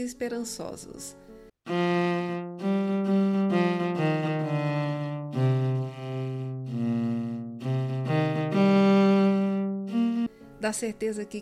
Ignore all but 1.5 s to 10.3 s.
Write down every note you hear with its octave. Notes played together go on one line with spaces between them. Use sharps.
F3
G3
G3
F3
D#3
D3
C3
C3
A#2
C3
D#3
G3
A#3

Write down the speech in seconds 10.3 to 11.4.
Dá certeza que